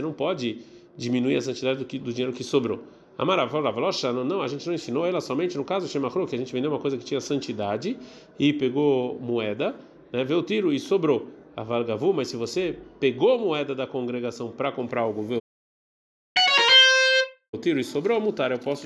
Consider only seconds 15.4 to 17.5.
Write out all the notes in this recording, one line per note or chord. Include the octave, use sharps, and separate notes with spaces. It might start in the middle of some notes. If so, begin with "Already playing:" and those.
F#5
C#5
A#4
C5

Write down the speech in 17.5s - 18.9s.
o tiro e sobrou, mutar, eu posso